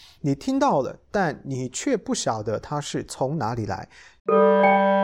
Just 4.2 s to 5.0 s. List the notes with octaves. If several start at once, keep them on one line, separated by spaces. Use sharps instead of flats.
G3 A4
D5 G5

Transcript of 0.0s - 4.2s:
你听到了，但你却不晓得它是从哪里来，